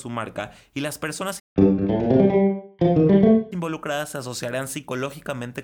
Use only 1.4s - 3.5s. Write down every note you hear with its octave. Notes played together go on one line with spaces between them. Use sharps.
G2
G2
A2
A#2
C3
G3
G3
F3
D#3
G3
A3